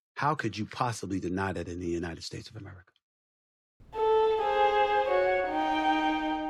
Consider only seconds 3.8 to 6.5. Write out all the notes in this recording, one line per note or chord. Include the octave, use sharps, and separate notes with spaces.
A4
G#4 C5
F#4 C#5
D#4 G5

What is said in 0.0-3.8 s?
How could you possibly deny that in the United States of America?